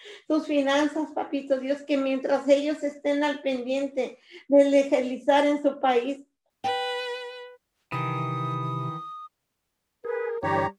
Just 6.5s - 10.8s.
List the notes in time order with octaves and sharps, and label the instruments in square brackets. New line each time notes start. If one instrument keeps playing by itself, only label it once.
[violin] B4 [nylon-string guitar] G5
[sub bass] C3 [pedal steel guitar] D#3 E3 [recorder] D#6
[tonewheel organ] G#4 [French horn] A#4 [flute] B4
[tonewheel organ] G2 D3 E3 [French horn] G3 [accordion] G4 C#5 [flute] A#5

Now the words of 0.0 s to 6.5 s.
sus finanzas, papito Dios, que mientras ellos estén al pendiente de legalizar en su país,